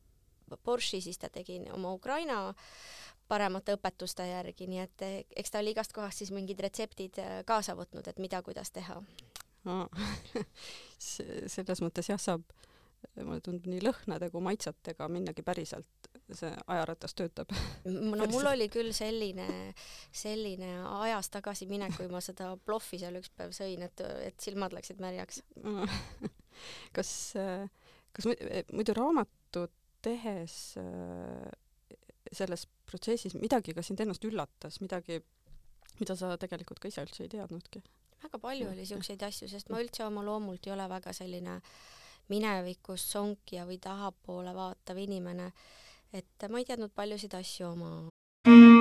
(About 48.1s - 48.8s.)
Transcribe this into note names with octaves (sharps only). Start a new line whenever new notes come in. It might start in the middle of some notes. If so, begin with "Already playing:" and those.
A#3